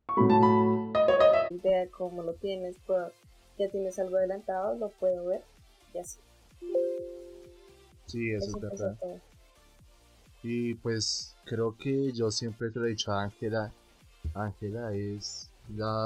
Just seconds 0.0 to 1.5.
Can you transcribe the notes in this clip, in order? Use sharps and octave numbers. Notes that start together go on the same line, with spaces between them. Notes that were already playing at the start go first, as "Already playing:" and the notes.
C#6
A2 F#3 A3 B5
A5
B5
D#5
C#5
D#5
E5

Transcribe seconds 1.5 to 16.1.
idea, cómo lo tienes, puedo- ya tienes algo adelantado, lo puedo ver. Y así. Sí, eso Eso es verdad. todo. Y pues creo que yo siempre te lo he dicho a Ángela. Ángela es la